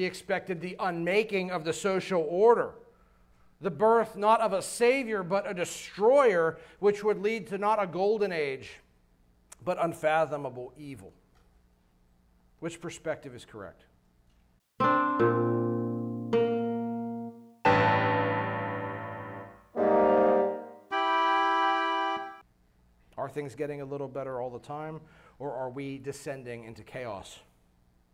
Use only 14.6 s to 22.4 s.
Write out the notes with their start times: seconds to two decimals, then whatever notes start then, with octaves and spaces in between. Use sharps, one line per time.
14.80 C4 D4
15.19 A#2
16.33 A#3
17.65 A1 G2 B4 G5 A5 E7
19.77 G#2 G3 A#3 D#4
20.92 E4 G4 G5 B5